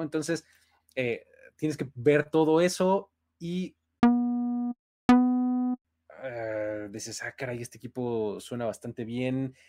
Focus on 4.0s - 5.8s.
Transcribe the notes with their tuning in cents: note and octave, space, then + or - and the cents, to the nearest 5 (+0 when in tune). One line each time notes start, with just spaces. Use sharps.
B3 -35
B3 +20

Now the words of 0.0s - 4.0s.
Entonces, eh, tienes que ver todo eso y